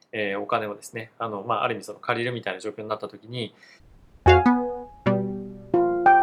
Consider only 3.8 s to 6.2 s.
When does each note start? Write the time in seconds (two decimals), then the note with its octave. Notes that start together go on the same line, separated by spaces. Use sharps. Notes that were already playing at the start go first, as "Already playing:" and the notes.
4.26 F2 F#4 F5 G#5
4.46 B3
5.06 B2 G3
5.74 F4
6.06 G5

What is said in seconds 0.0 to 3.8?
えー、お金をですね、あの、まあ、ある意味その借りるみたいな状況になった時に、